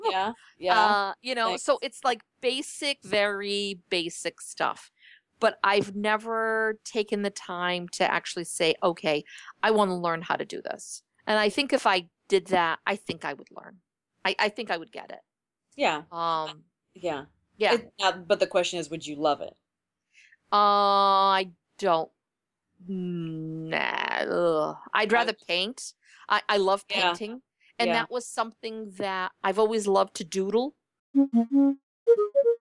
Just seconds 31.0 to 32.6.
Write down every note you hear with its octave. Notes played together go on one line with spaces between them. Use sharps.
C#4
A#3
C#4
A#4
G#4
C#5
A#4